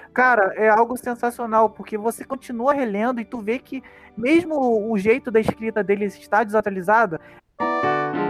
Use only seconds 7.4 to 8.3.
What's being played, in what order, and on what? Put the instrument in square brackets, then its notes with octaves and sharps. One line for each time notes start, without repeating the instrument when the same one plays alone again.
[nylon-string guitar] B3 E4 [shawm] D5 [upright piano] A#5
[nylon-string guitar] D3 [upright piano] F#4
[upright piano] D3 F3 G#3